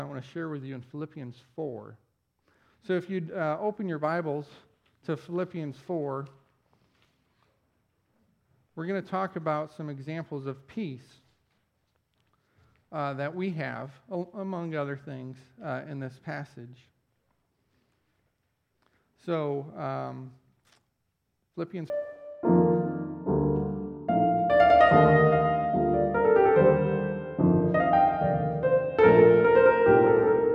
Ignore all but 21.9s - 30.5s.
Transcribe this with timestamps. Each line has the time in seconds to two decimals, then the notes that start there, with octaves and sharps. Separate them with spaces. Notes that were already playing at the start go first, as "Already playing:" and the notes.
Already playing: D5
22.43 F2 D#3 A#3 F4
23.26 D2 D3 G3 A#3 D4
24.08 A#1 A2 A3 D#4 F5
24.50 D5
24.60 F5
24.70 F5
24.81 D#5
24.91 D#2 D3 A3
25.32 F5
25.73 D2 D3 G3 A#3 F4 F5
25.94 D5
26.14 A#4
26.25 A4
26.36 G4
26.45 A4
26.56 D#2 D3 G3 C5
27.39 G1 F2 D#3
27.74 D#5
27.80 F5
27.93 G5
28.08 F5
28.21 F1 D#2 D3 D5
28.63 C5
28.98 A4
29.03 A#1 A#2 A3 A#4
29.44 A#4
29.55 C5
29.66 A#4
29.86 C2 A#2 A3 C4 D#4 G4
30.01 A#4
30.06 A4
30.23 A4
30.27 A#4